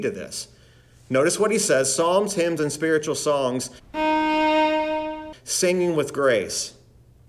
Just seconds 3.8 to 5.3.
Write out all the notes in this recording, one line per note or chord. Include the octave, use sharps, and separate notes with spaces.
D#4